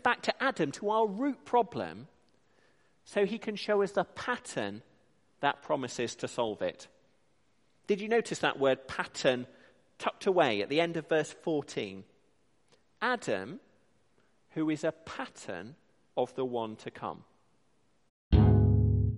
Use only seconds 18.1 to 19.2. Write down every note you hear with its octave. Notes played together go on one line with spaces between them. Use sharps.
D2 G#2 B2